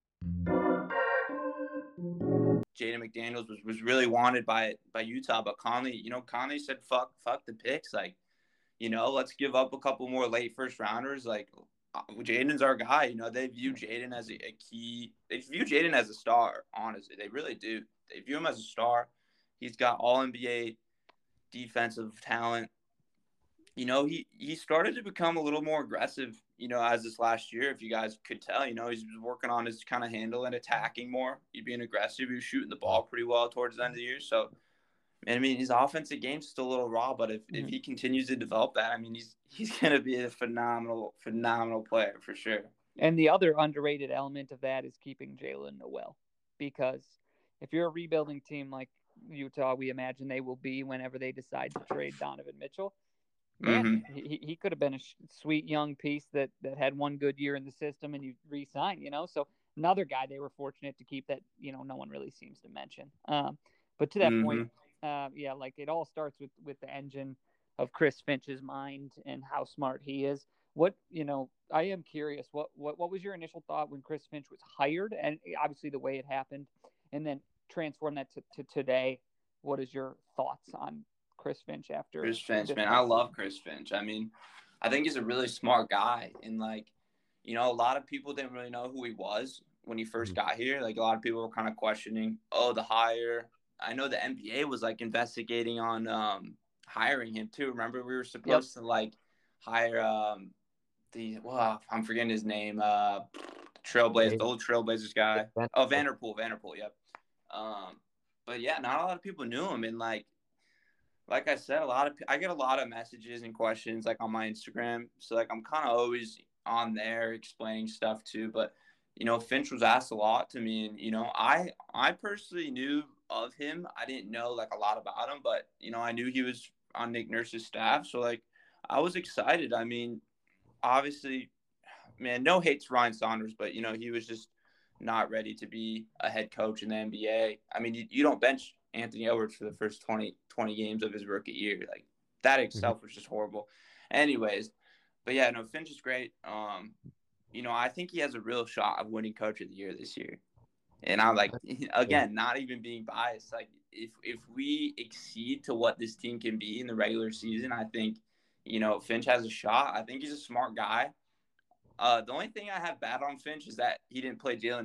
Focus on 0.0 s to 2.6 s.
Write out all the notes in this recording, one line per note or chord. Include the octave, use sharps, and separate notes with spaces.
F2
F#3 C4 D#4 B4 D5 F5
A#4 C5 C#5 F5 G5 A#5
D4 C5
F3
A#2 E3 G#3 C#4 D4 F#4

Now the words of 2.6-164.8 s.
Jaden McDaniels was, was really wanted by by Utah but Connelly you know Connelly said fuck fuck the picks. Like you know let's give up a couple more late first rounders. Like uh, Jaden's our guy. You know they view Jaden as a, a key they view Jaden as a star honestly. They really do. They view him as a star. He's got all NBA defensive talent. You know, he he started to become a little more aggressive, you know, as this last year, if you guys could tell, you know, he's working on his kind of handle and attacking more. He's being aggressive. He was shooting the ball pretty well towards the end of the year. So I mean, his offensive game's still a little raw, but if, mm-hmm. if he continues to develop that, I mean, he's he's going to be a phenomenal, phenomenal player for sure. And the other underrated element of that is keeping Jaylen Nowell because if you're a rebuilding team like Utah, we imagine they will be whenever they decide to trade Donovan Mitchell. Mm-hmm. he, he could have been a sweet young piece that, that had one good year in the system and you re-sign, you know? So another guy they were fortunate to keep that, you know, no one really seems to mention. Um, but to that mm-hmm. point, uh, yeah, like it all starts with, with the engine of Chris Finch's mind and how smart he is. What, you know, I am curious, what, what, what was your initial thought when Chris Finch was hired and obviously the way it happened and then transform that to, to today, what is your thoughts on Chris Finch after Chris Finch, man? I love Chris Finch. I mean, I think he's a really smart guy. And like, you know, a lot of people didn't really know who he was when he first mm-hmm. got here. Like a lot of people were kind of questioning, oh, the hire. I know the NBA was like investigating on um, hiring him too. Remember, we were supposed yep. to like hire um, the well, I'm forgetting his name. Uh, Trailblazers, the old Trailblazers guy. Oh, Vanderpool, Vanderpool. Yep. Um, but yeah, not a lot of people knew him, and like, like I said, a lot of I get a lot of messages and questions like on my Instagram. So like I'm kind of always on there explaining stuff too. But you know, Finch was asked a lot to me, and you know, I I personally knew of him. I didn't know like a lot about him, but you know, I knew he was on Nick Nurse's staff, so like I was excited. I mean, obviously, man, no hate to Ryan Saunders, but you know, he was just not ready to be a head coach in the NBA. I mean, you, you don't bench Anthony Edwards for the first 20, 20 games of his rookie year. Like that mm-hmm. itself mm-hmm. was just horrible. Anyways, but yeah, no, Finch is great. Um, you know, I think he has a real shot of winning coach of the year this year. And I'm like, again, not even being biased. Like, if if we exceed to what this team can be in the regular season, I think, you know, Finch has a shot. I think he's a smart guy. Uh, the only thing I have bad on Finch is that he didn't play Jaylen